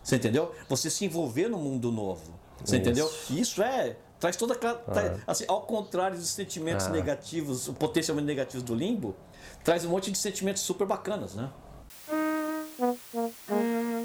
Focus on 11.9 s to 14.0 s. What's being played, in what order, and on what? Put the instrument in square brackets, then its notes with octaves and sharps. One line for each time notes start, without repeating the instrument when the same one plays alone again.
[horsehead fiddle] D#4
[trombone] B3
A#3
[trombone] G#3 [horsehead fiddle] A#3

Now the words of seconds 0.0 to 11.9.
Você entendeu? Você se envolver no mundo novo. Você Isso. entendeu? E isso é. Traz toda aquela. Ah. traz- assim, ao contrário dos sentimentos negativos, potencialmente negativos do limbo, traz um monte de sentimentos super bacanas, né?